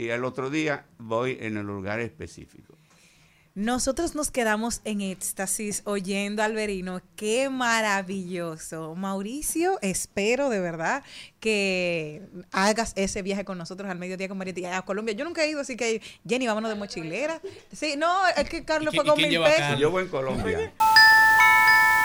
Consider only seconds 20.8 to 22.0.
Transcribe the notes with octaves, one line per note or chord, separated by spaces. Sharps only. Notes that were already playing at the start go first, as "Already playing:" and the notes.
Already playing: A5 E6
A6
B5 E6 C#7
A6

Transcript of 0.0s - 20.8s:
Y el otro día voy en el lugar específico. Nosotros nos quedamos en éxtasis oyendo a Alberino. Qué maravilloso. Mauricio, espero de verdad que hagas ese viaje con nosotros al mediodía con Marietti a Colombia. Yo nunca he ido, así que Jenny, vámonos de mochilera. Sí, no, es que Carlos ¿Y fue con mil pesos. Yo voy en Colombia.